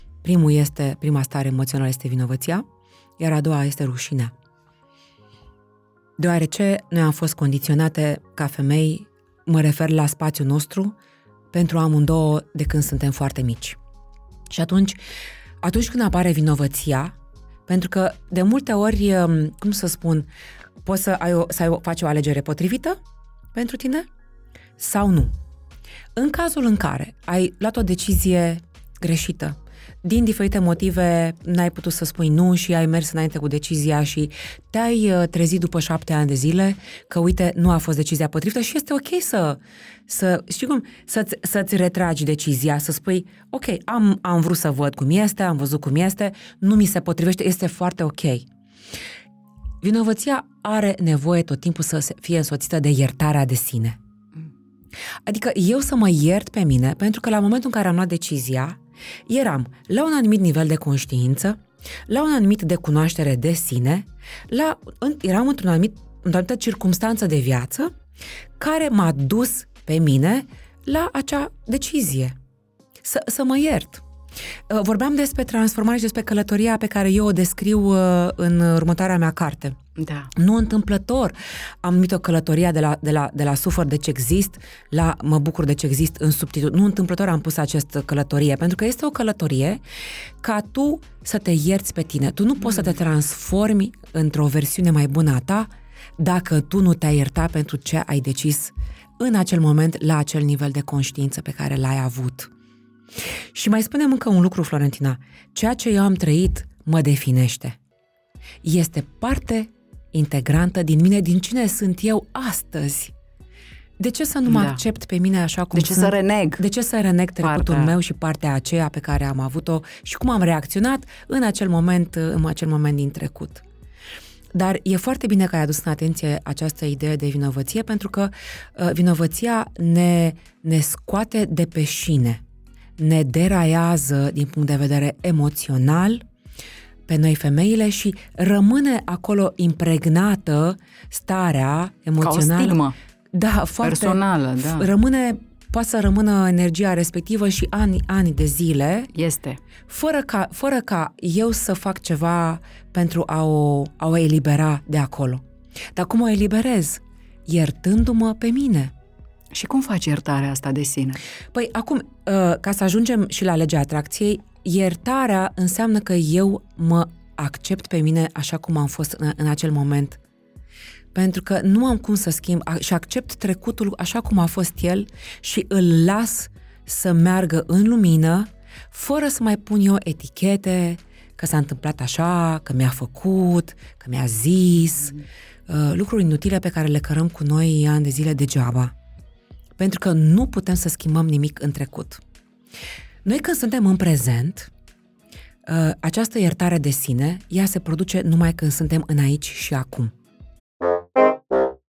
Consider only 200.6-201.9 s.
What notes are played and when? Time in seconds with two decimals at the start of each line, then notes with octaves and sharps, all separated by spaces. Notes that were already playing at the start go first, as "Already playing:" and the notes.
200.81 F2
201.16 C3 D#3 G#3 C4
201.51 C2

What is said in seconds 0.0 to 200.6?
Primul este, prima stare emoțională este vinovăția, iar a doua este rușinea. Deoarece noi am fost condiționate ca femei, mă refer la spațiul nostru, pentru amândouă de când suntem foarte mici. Și atunci, atunci când apare vinovăția, pentru că de multe ori, um, cum să spun, poți să, ai o, să ai o, faci o alegere potrivită pentru tine sau nu. În cazul în care ai luat o decizie greșită, din diferite motive n-ai putut să spui nu și ai mers înainte cu decizia și te-ai uh, trezit după șapte ani de zile că, uite, nu a fost decizia potrivită și este ok să, să știi cum, să-ți, să-ți retragi decizia, să spui, ok, am, am vrut să văd cum este, am văzut cum este, nu mi se potrivește, este foarte ok. Vinovăția are nevoie tot timpul să se- fie însoțită de iertarea de sine. Adică eu să mă iert pe mine, pentru că la momentul în care am luat decizia, eram la un anumit nivel de conștiință, la un anumit de cunoaștere de sine, la, în, eram într-un anumit, într-o anumită circunstanță de viață care m-a dus pe mine la acea decizie. Să, să mă iert. Uh, Vorbeam despre transformare și despre călătoria pe care eu o descriu uh, în următoarea mea carte. Da. Nu întâmplător am numit-o călătoria de la, de la, de la sufăr de ce exist la mă bucur de ce exist în subtitul. Nu întâmplător am pus această călătorie, pentru că este o călătorie ca tu să te ierți pe tine. Tu nu poți să te transformi într-o versiune mai bună a ta dacă tu nu te-ai iertat pentru ce ai decis în acel moment la acel nivel de conștiință pe care l-ai avut. Și mai spunem încă un lucru, Florentina. Ceea ce eu am trăit mă definește. Este parte integrantă din mine, din cine sunt eu astăzi. De ce să nu mă Da. accept pe mine așa cum De ce sunt? să reneg? De ce să reneg trecutul Partea- meu și partea aceea pe care am avut-o și cum am reacționat în acel moment, în acel moment din trecut? Dar e foarte bine că ai adus în atenție această idee de vinovăție, pentru că uh, vinovăția ne, ne scoate de pe șine, ne deraiază din punct de vedere emoțional pe noi femeile și rămâne acolo impregnată starea Ca o emoțională. stigmă Da, foarte personală, da. rămâne, poate să rămână energia respectivă și ani, ani de zile, Este. fără ca, fără ca eu să fac ceva pentru a o, a o elibera de acolo. Dar cum o eliberez? Iertându-mă pe mine. Și cum faci iertarea asta de sine? Păi acum, uh, ca să ajungem și la legea atracției, iertarea înseamnă că eu mă accept pe mine așa cum am fost în, în acel moment. Pentru că nu am cum să schimb a- și accept trecutul așa cum a fost el și îl las să meargă în lumină, fără să mai pun eu etichete, că s-a întâmplat așa, că mi-a făcut, că mi-a zis, uh, lucruri inutile pe care le cărăm cu noi ani de zile degeaba. Pentru că nu putem să schimbăm nimic în trecut. Noi când suntem în prezent, uh, această iertare de sine, ea se produce numai când suntem în aici și acum.